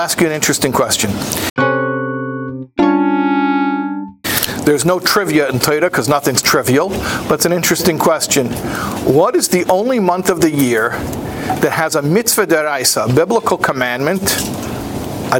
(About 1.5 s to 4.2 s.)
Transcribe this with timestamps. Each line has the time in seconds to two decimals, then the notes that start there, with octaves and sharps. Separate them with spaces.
1.58 C3 C#4 A4 C#6 F#6
2.79 G3 C#4 D4 F4 C#5 A5